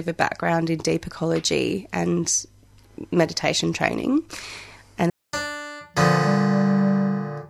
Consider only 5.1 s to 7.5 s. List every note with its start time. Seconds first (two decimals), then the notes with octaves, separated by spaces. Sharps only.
5.34 D4
5.97 A#2 D3 F3 B3
6.25 G3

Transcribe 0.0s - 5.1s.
of a background in deep ecology and meditation training, and